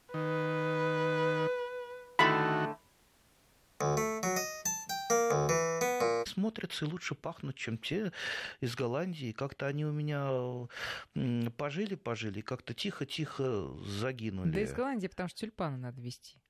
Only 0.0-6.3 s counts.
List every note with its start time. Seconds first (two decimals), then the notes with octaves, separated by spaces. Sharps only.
0.14 D#3 B4
2.19 A2 D3 D#3 A3 F#4 B5
3.81 D2
3.97 A3
4.23 F#3
4.36 D#5
4.66 A5
4.90 G5
5.10 A#3
5.31 D2
5.49 E3
5.81 B3
6.01 A#2